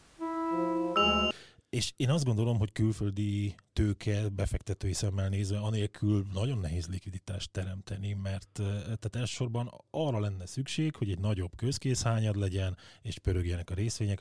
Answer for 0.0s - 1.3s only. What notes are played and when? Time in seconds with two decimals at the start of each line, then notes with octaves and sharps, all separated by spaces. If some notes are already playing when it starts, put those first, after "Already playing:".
0.19 E4
0.51 F3
0.96 D2 G#3 E6 F7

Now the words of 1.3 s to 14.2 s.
és én azt gondolom, hogy külföldi tőke befektetői szemmel nézve, anélkül nagyon nehéz likviditást teremteni, mert tehát elsősorban arra lenne szükség, hogy egy nagyobb közkészhányad legyen, és pörögjenek a részvények,